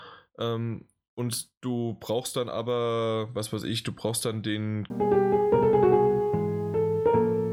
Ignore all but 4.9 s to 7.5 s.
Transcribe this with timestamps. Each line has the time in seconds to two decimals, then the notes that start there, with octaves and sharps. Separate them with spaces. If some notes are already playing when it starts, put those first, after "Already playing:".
Already playing: B2 G3 A#3
5.00 G#4
5.11 G4
5.32 G#4
5.52 C2 B2 G3 A#4
5.62 A4
5.73 G#4
5.83 F#4
5.92 G#4
6.33 G#2 E3 G#3
6.74 A4
7.06 A#4
7.13 A2 F3 A#3 C#4 F4 A4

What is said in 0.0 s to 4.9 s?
Ähm, und du brauchst dann aber, was weiß ich, du brauchst dann den